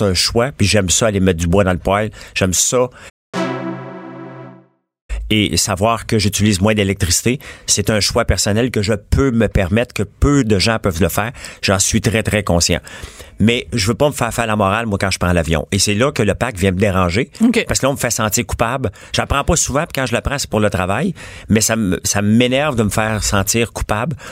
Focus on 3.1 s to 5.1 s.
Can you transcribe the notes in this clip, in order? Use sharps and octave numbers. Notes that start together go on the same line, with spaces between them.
C3 F#3 E4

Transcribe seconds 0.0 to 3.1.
un choix, puis j'aime ça aller mettre du bois dans le poêle. J'aime ça